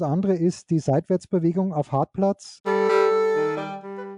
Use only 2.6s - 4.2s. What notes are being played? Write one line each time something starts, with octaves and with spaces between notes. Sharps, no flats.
G3 A4
G3
G3
D#3
G3
G3
B4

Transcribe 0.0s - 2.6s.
andere ist die Seitwärtsbewegung auf Hartplatz